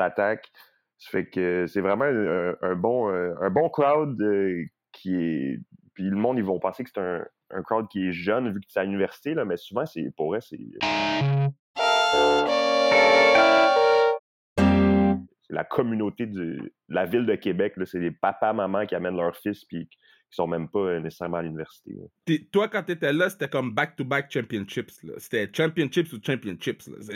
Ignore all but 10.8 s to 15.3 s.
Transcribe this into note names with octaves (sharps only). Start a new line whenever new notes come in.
D#4 E5 G#5 A#5
C#3
G4 A4 A#4 E5 F5
D2
A#3 C#4 C#5 D5
G2 A4 A#4
E4 G5 F6
A#4
F2 G3 A#3 C4 G4 F5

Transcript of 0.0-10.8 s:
l'attaque. Ça fait que c'est vraiment un, bon, un bon crowd qui est. Puis le monde, ils vont penser que c'est un, un, crowd qui est jeune vu que c'est à l'université, là, mais souvent, c'est pour eux, c'est